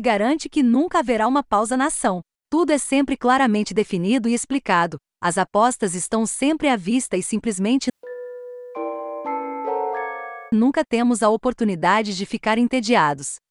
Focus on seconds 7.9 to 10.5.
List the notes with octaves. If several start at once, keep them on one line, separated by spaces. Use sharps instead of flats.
B4 A6
E4 A#4 D5 G5 C6 D7
C#4 B4 A5 E6 C7 C#7
A4 A#4 C5 C#5 F#5 A#5
F5 D6 G#6 A6 C#7